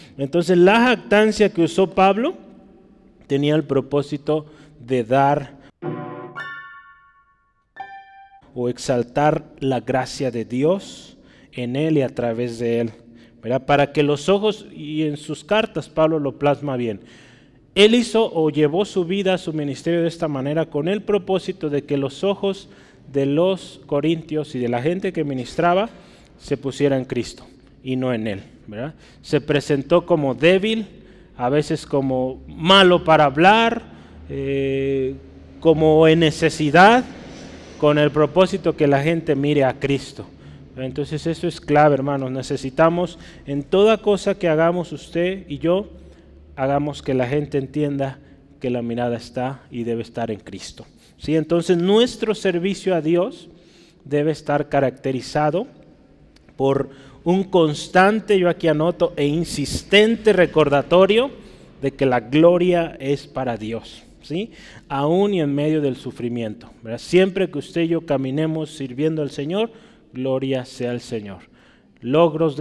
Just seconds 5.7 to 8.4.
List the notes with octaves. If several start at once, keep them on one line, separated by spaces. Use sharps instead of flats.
B2 D3 D#3 F3
C#6 F6 F#6 A6
G5 A6